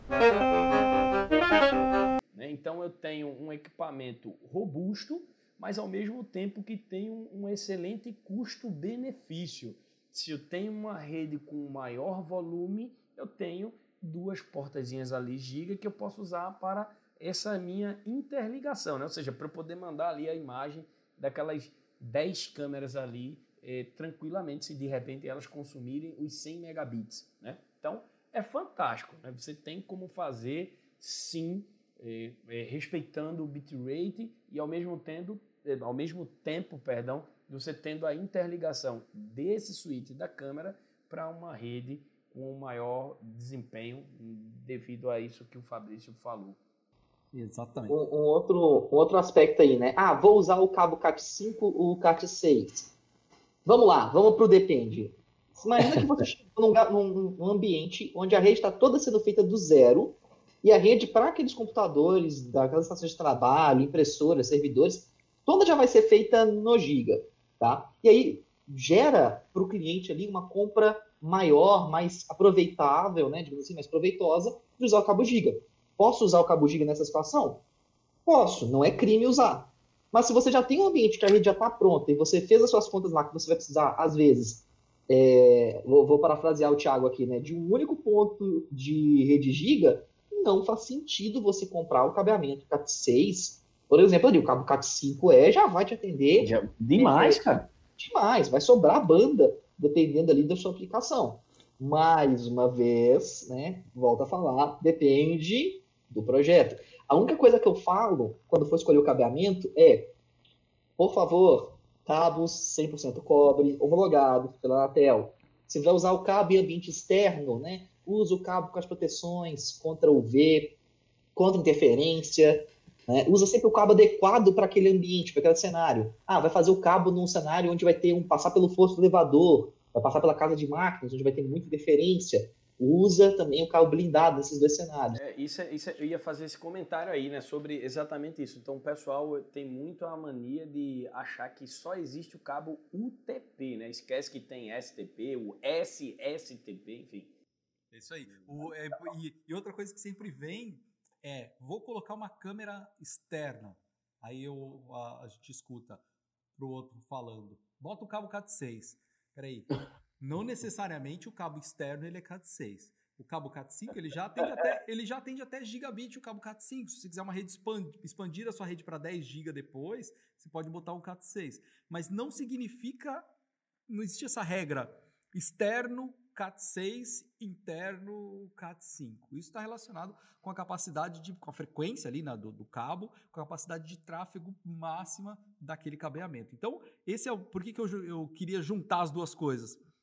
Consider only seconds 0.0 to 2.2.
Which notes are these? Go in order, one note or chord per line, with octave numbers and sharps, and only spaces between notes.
C3 C#4
A#3
G3 G#3
C4
F2
C#3 G#3
G2
G3
A#2 D#4
F4
G#3 D#4
C#4
G2 C4
G3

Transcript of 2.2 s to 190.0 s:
né? Então eu tenho um equipamento robusto, mas ao mesmo tempo que tem um, um excelente custo-benefício. Se eu tenho uma rede com maior volume, eu tenho duas portazinhas ali giga que eu posso usar para essa minha interligação, né? ou seja, para eu poder mandar ali a imagem daquelas 10 câmeras ali eh, tranquilamente, se de repente elas consumirem os 100 megabits. Né? Então, é fantástico. Né? Você tem como fazer, sim, é, é, respeitando o bitrate e ao mesmo tempo, é, ao mesmo tempo, perdão, você tendo a interligação desse switch da câmera para uma rede com maior desempenho devido a isso que o Fabrício falou. Exatamente. Um, um outro, um outro aspecto aí, né? Ah, vou usar o cabo CAT5 ou o CAT6. Vamos lá, vamos para o depende. Imagina que você chegou num, num, ambiente onde a rede está toda sendo feita do zero e a rede para aqueles computadores, daquelas estações de trabalho, impressoras, servidores, toda já vai ser feita no Giga, tá? E aí gera para o cliente ali uma compra maior, mais aproveitável, né, digamos assim, mais proveitosa, de usar o cabo giga. Posso usar o cabo giga nessa situação? Posso, não é crime usar. Mas se você já tem um ambiente que a rede já está pronta e você fez as suas contas lá que você vai precisar, às vezes, é, vou, vou, parafrasear o Thiago aqui, né, de um único ponto de rede giga, não faz sentido você comprar o cabeamento CAT6, por exemplo, ali, o cabo CAT5E já vai te atender. Já, demais, cara. Demais, vai sobrar banda, dependendo ali da sua aplicação. Mais uma vez, né, volta a falar, depende do projeto. A única coisa que eu falo quando for escolher o cabeamento é, por favor, cabos 100% cobre, homologado pela Anatel. Se vai usar o cabo em ambiente externo, né, usa o cabo com as proteções contra UV, contra interferência, né? Usa sempre o cabo adequado para aquele ambiente, para aquele cenário. Ah, vai fazer o cabo num cenário onde vai ter um passar pelo fosso do elevador, vai passar pela casa de máquinas, onde vai ter muita interferência. Usa também o cabo blindado nesses dois cenários. É, isso, é, isso é, eu ia fazer esse comentário aí, né, sobre exatamente isso. Então, o pessoal tem muito a mania de achar que só existe o cabo UTP, né? Esquece que tem STP, o SSTP, enfim. É isso aí. O, é, e, e outra coisa que sempre vem é, vou colocar uma câmera externa. Aí eu, a, a gente escuta pro outro falando, bota o cabo CAT6. Peraí, não necessariamente o cabo externo ele é CAT6. O cabo CAT5 ele já atende até, ele já atende até gigabit o cabo CAT5. Se você quiser uma rede expand, expandir a sua rede para 10 GB depois, você pode botar um CAT6. Mas não significa, não existe essa regra externo CAT6 interno CAT5. Isso está relacionado com a capacidade de, com a frequência ali na, do, do, cabo, com a capacidade de tráfego máxima daquele cabeamento. Então, esse é o por que, que eu, eu queria juntar as duas coisas?